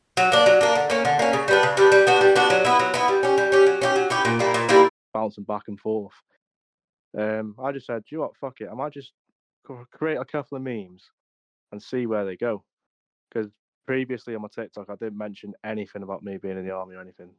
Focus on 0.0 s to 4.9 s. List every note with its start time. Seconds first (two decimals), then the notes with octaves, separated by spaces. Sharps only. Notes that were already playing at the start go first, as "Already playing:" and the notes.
0.17 F#3
0.32 A#3 D4
0.46 F#3
0.61 A#3 D4
0.75 D3
0.90 A#3 C#4
1.05 D3
1.19 A#3 C#4
1.33 C#3
1.48 G3 B3 D4
1.63 C#3
1.77 G3 B3 D4
1.92 G3
2.07 B3 D4 F#4
2.21 G3
2.36 B3 D4 F#4
2.50 F#3
2.65 B3 E4
2.79 F#3
2.94 B3 E4
3.08 G3
3.23 C#4 G4
3.38 G3
3.52 C#4 G4
3.66 F#3
3.81 C#4 E4 G4
3.96 F#3
4.10 C#4 E4 G4
4.25 A#2
4.39 G3 A#3 E4
4.54 A#2
4.69 G3 A#3 E4